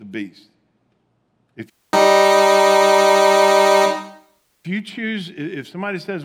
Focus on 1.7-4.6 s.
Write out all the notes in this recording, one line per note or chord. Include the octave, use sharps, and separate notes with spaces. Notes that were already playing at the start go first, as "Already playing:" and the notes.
G3 D#4